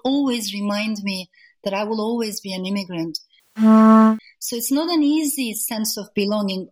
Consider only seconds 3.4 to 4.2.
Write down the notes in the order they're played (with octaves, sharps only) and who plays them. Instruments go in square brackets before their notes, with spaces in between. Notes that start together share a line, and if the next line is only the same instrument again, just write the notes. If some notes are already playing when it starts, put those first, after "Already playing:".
[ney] A3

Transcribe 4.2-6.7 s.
So it's not an easy sense of belonging.